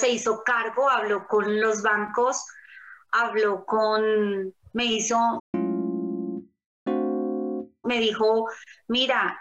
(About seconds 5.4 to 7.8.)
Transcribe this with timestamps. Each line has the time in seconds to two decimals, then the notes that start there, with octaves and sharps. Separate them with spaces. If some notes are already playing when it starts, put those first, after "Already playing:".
5.54 F#3 G#3 A3 C#4 E4 F4
6.87 A3 C4 D4 F#4 C5 F5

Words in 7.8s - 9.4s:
me dijo, mira,